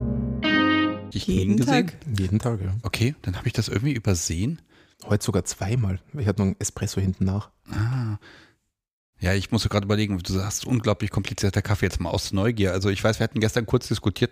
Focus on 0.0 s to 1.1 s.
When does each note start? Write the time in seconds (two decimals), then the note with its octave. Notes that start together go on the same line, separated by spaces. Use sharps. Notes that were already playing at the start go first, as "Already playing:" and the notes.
Already playing: C2 A#2 G#3
0.43 G2 F3 G#3 C4 D#4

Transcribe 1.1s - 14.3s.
dich Jeden gesehen? Tag. Jeden Tag, ja. Okay, dann habe ich das irgendwie übersehen. Heute sogar zweimal. Ich hatte noch einen Espresso hinten nach. Ah. Ja, ich musste gerade überlegen, du sagst unglaublich komplizierter Kaffee jetzt mal aus Neugier. Also ich weiß, wir hatten gestern kurz diskutiert